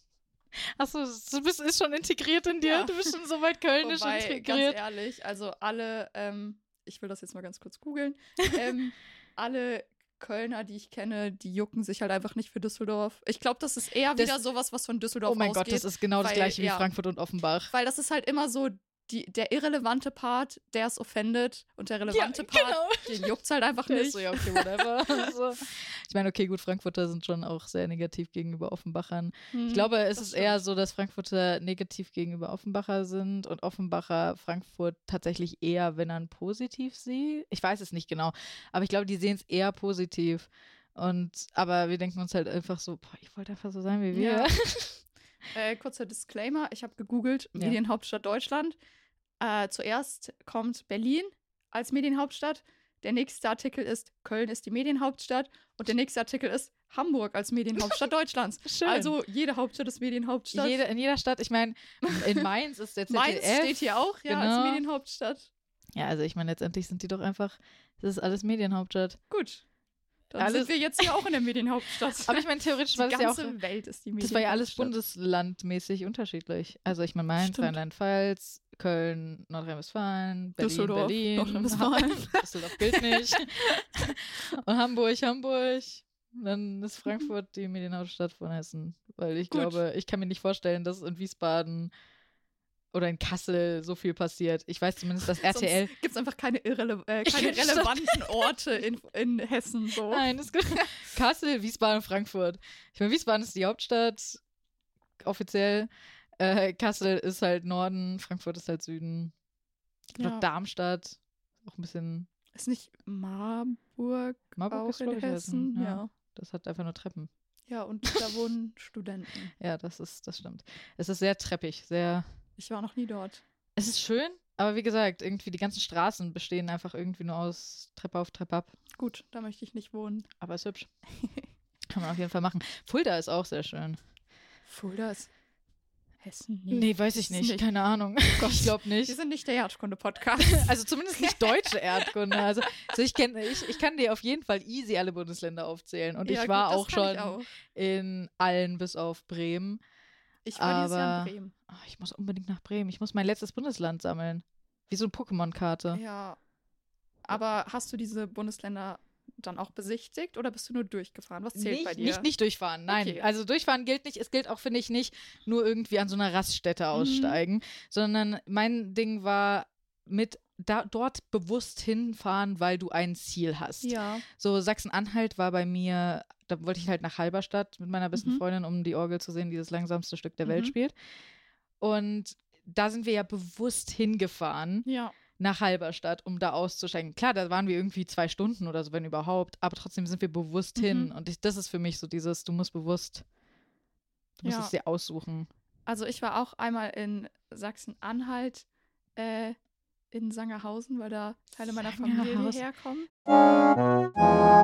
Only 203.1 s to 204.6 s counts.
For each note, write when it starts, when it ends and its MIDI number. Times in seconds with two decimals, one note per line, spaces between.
203.28 203.72 56
203.28 203.72 61
203.28 203.72 62
203.28 203.72 77
203.76 204.01 47
203.76 204.05 66
204.17 204.55 40
204.17 204.60 53
204.17 204.60 56
204.17 204.60 80